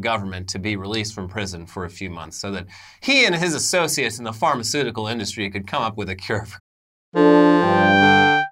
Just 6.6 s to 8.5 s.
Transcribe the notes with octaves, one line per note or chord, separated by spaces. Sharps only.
F3 D4 A4
G2 G5
D3